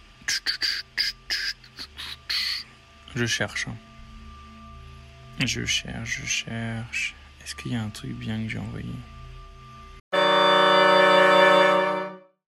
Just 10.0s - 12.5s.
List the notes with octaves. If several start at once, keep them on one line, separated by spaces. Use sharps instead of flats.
D#3 F#3 D5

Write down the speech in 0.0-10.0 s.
Je cherche. Je cherche, je cherche. Est-ce qu'il y a un truc bien que j'ai envoyé?